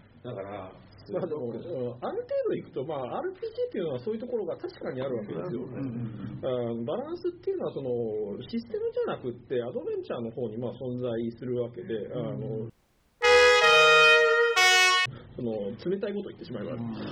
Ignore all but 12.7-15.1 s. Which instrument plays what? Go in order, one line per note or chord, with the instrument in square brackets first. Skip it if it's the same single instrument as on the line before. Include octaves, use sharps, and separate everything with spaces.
[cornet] G#4 [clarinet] B4
[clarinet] A#4 [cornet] D#5
[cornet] F#4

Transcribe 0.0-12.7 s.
だから、まあある程度いくと、まあ、RPG っていうのはそういうところが確かにあるわけですよ。うんバランスっていうのはそのシステムじゃなくってアドベンチャーの方にまあ存在するわけで、あの